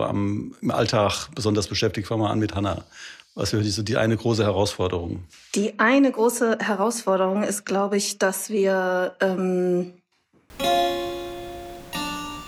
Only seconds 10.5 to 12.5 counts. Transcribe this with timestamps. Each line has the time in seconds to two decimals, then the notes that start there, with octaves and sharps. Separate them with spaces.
10.60 C#4 F4
11.93 D4 A#5